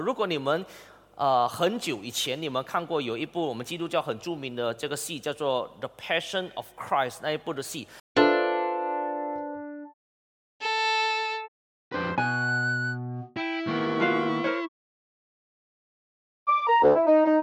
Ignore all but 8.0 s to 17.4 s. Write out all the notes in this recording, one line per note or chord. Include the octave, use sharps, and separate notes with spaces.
D4 F4 A4 B4 C5 E5 C6
A4
F2 D4 B4 C5
B2 G#5 F#6
E4 G5
D#3 A#3 B3 C#6
F4 F#4 F5
A#4 C5 C#5
D6
A#5
D2
E4
D#4
D#4